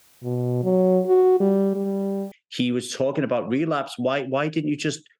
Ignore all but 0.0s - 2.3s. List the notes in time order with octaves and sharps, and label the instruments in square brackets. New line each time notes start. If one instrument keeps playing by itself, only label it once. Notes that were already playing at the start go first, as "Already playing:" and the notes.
[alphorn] B2
F#3
F#4
G3
G3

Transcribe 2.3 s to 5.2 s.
he was talking about relapse? Why why didn't you just